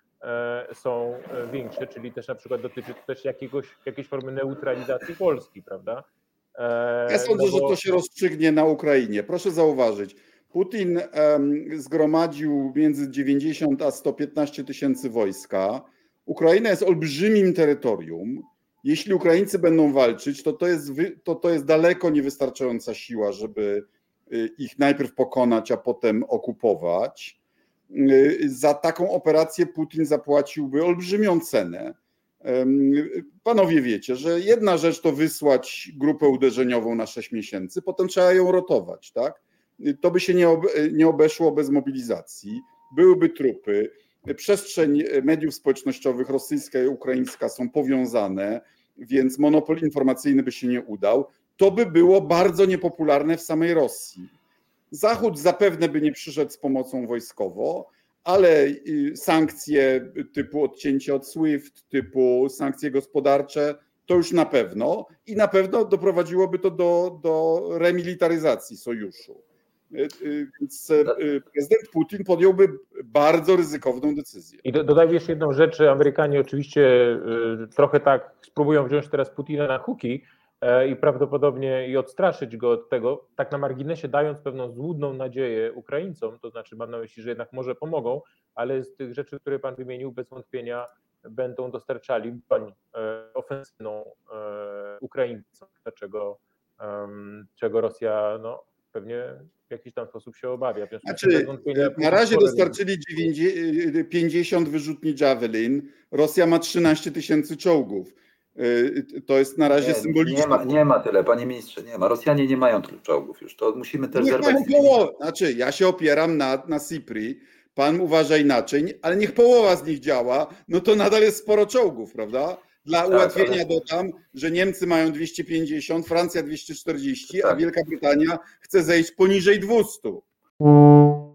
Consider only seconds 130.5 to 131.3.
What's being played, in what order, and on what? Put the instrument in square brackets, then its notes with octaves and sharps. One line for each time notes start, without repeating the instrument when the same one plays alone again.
[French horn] D3